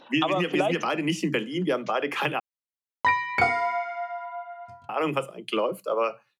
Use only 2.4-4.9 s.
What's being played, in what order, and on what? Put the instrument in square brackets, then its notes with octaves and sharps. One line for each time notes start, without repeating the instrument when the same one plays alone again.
[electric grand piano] B5 A#6 D7
[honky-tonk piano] F5 C#7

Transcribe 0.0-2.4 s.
Wir, wir, sind ja, wir, sind ja, beide nicht in Berlin, wir haben beide keine